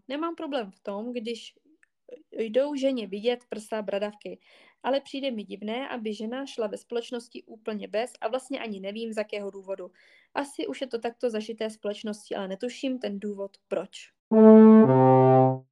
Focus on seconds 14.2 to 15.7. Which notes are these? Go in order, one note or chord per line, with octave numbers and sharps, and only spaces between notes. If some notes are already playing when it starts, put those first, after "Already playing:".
A3
C3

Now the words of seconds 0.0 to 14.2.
Nemám problém v tom, když jdou ženě vidět prsa bradavky. Ale přijde mi divné, aby žena šla ve společnosti úplně bez a vlastně ani nevím, z jakého důvodu. Asi už je to takto zažité společnosti, ale netuším ten důvod, proč.